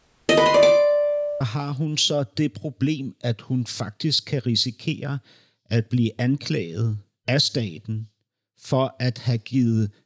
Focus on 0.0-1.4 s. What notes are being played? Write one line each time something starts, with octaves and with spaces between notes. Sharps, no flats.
D#5
B4
C6
D5
D6